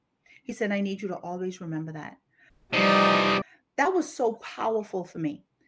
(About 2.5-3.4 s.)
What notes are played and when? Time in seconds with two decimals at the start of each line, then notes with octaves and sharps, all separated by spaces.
2.74 C3 E3 F3 G3 D#4 D5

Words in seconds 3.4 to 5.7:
That was so powerful for me.